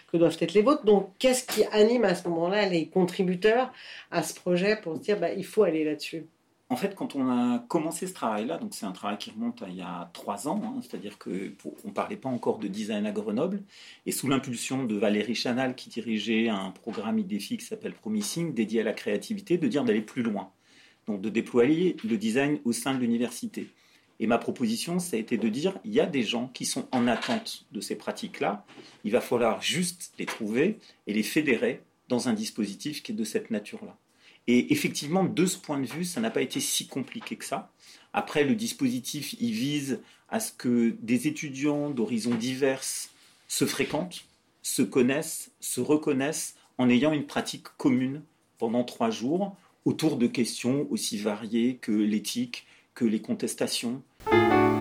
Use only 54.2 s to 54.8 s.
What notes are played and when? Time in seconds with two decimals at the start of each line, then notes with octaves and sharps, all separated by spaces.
54.26 A4
54.31 A2 F4 G#4
54.50 D4 F#4